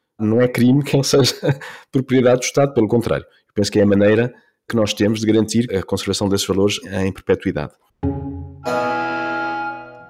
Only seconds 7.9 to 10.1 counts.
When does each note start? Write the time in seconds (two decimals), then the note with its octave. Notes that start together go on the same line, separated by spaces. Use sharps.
8.03 F2 C#3 C#4
8.66 B2 B3 E4 G#5 B5 F6